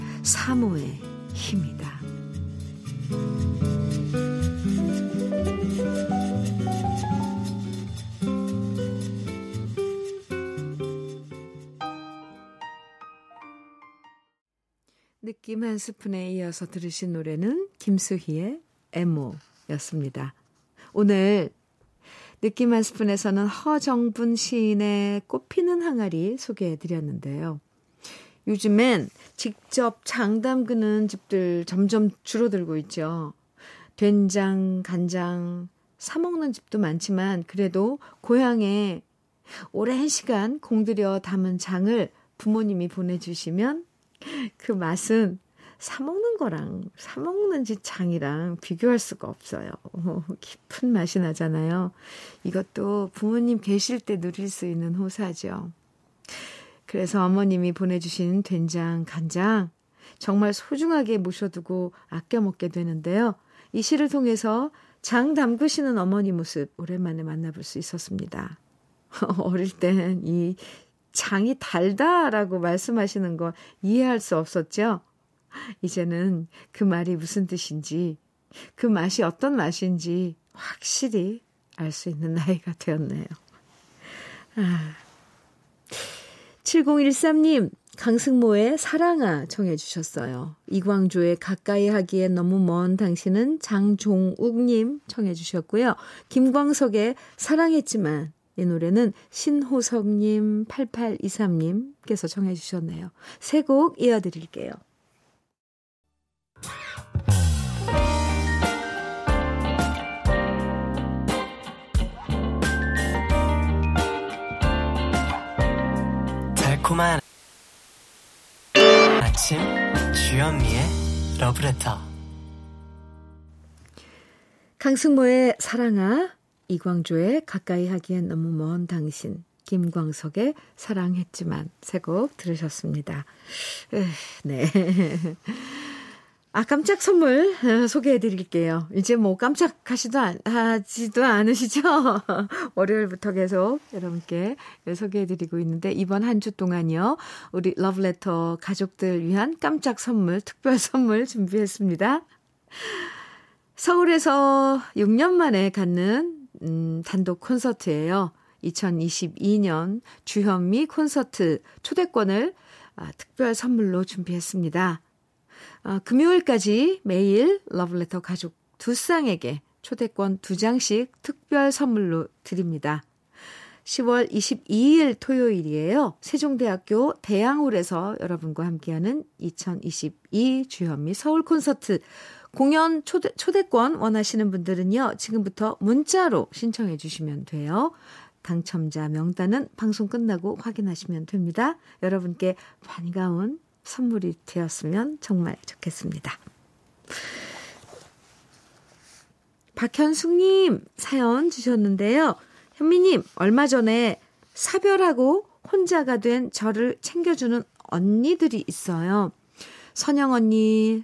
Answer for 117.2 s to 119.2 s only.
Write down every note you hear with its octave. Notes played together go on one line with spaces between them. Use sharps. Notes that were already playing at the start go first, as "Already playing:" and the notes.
C#3 A3 G4 A4 D5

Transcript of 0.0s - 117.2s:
사모의 힘이다. 느낌 한 스푼에 이어서 들으신 노래는 김수희의 애모였습니다. 오늘 느낌 한 스푼에서는 허정분 시인의 꽃피는 항아리 소개해 드렸는데요. 요즘엔 직접 장 담그는 집들 점점 줄어들고 있죠. 된장, 간장, 사먹는 집도 많지만 그래도 고향에 오랜 시간 공들여 담은 장을 부모님이 보내주시면 그 맛은 사먹는 거랑, 사먹는 집 장이랑 비교할 수가 없어요. 깊은 맛이 나잖아요. 이것도 부모님 계실 때 누릴 수 있는 호사죠. 그래서 어머님이 보내주신 된장, 간장, 정말 소중하게 모셔두고 아껴 먹게 되는데요. 이 시를 통해서 장 담그시는 어머니 모습 오랜만에 만나볼 수 있었습니다. 어릴 땐이 장이 달다라고 말씀하시는 거 이해할 수 없었죠? 이제는 그 말이 무슨 뜻인지, 그 맛이 어떤 맛인지 확실히 알수 있는 나이가 되었네요. 아. 7013님, 강승모의 사랑아 청해 주셨어요. 이광조의 가까이 하기엔 너무 먼 당신은 장종욱님 청해 주셨고요. 김광석의 사랑했지만 이 노래는 신호석님, 8823님께서 청해 주셨네요. 세곡 이어드릴게요. 달콤한